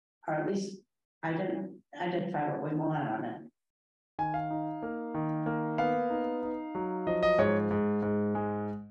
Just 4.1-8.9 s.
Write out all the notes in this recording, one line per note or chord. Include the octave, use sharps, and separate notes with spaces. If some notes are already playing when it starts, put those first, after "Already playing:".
D#3 G#5
F5
D#4
A#3
D#3
A#3
B3 F5
D#4
D#4
F#3
F3 D#5
D#5
G#2 C#5
G#2
G#2
G#3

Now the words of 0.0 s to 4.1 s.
or at least I didn't identify what we want on it.